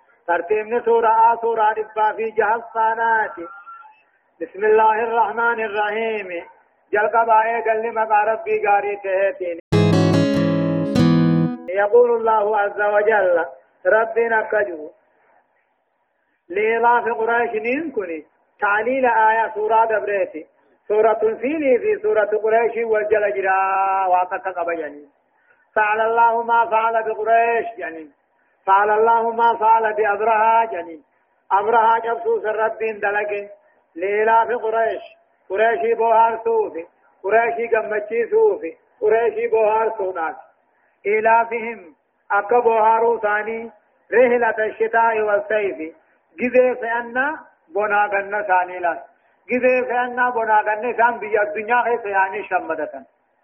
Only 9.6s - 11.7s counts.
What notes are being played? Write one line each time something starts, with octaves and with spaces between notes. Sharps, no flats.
G#2 E3 E4 G#4
C#4 F#4
G#3 C#4
G#2 E3
G#2 E3 B3